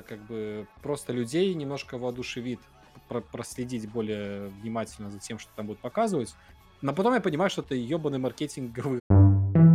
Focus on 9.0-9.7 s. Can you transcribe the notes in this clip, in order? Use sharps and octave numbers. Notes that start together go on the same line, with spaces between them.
G2
E3